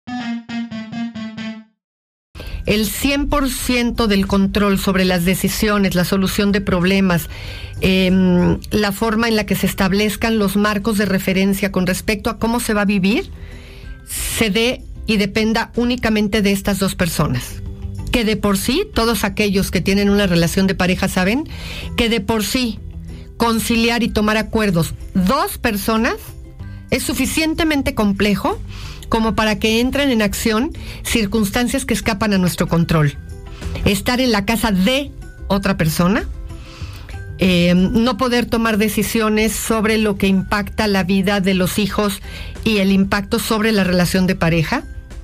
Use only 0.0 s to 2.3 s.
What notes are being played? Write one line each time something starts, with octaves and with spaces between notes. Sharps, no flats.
B3
A#3
A#3
A3
A#3
A3
A3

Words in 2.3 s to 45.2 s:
el 100% del control sobre las decisiones, la solución de problemas, em, la forma en la que se establezcan los marcos de referencia con respecto a cómo se va a vivir, se dé y dependa únicamente de estas dos personas. Que de por sí, todos aquellos que tienen una relación de pareja saben que de por sí conciliar y tomar acuerdos dos personas es suficientemente complejo como para que entren en acción circunstancias que escapan a nuestro control. Estar en la casa de otra persona, eh, no poder tomar decisiones sobre lo que impacta la vida de los hijos y el impacto sobre la relación de pareja,